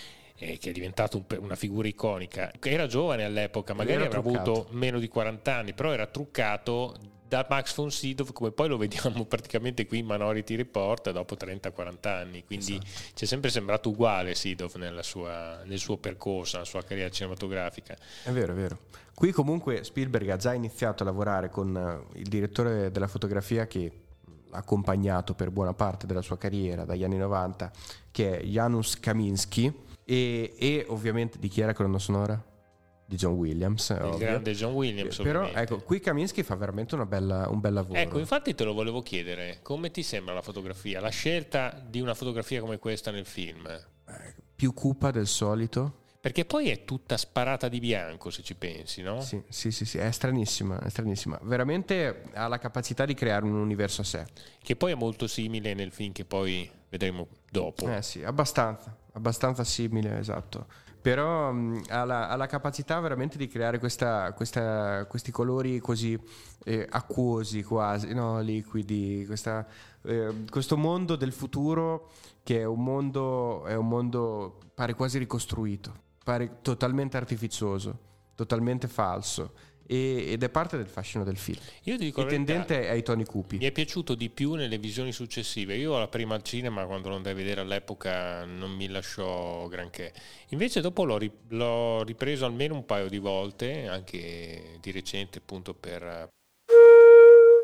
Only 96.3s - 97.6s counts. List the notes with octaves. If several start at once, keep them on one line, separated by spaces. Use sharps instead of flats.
A#4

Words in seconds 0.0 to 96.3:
eh, che è diventato un, una figura iconica. Era giovane all'epoca, magari aveva avuto meno di 40 anni, però era truccato da Max von Sydow come poi lo vediamo praticamente qui in Minority Report dopo 30-40 anni quindi esatto. ci è sempre sembrato uguale Sydow sua, nel suo percorso nella sua carriera cinematografica è vero è vero qui comunque Spielberg ha già iniziato a lavorare con eh, il direttore della fotografia che l'ha accompagnato per buona parte della sua carriera dagli anni 90 che è Janusz Kaminski e, e ovviamente di chi era colonna sonora? Di John Williams. Il ovvio. grande John Williams. Però ovviamente. ecco, qui Kaminsky fa veramente bella, un bel lavoro. Ecco, infatti te lo volevo chiedere, come ti sembra la fotografia? La scelta di una fotografia come questa nel film? Eh, più cupa del solito. Perché poi è tutta sparata di bianco, se ci pensi, no? Sì, sì, sì, sì, è stranissima, è stranissima. Veramente ha la capacità di creare un universo a sé. Che poi è molto simile nel film che poi vedremo dopo. Eh sì, abbastanza abbastanza simile, esatto. Però mh, ha, la, ha, la, capacità veramente di creare questa, questa, questi colori così eh, acquosi quasi, no? liquidi, questa, eh, questo mondo del futuro che è un mondo, è un mondo pare quasi ricostruito, pare totalmente artificioso, totalmente falso ed è parte del fascino del film. Io dico e tendente ai toni cupi. Mi è piaciuto di più nelle visioni successive. Io la prima al cinema, quando lo andai a vedere all'epoca, non mi lasciò granché. Invece dopo l'ho, l'ho ripreso almeno un paio di volte, anche di recente appunto per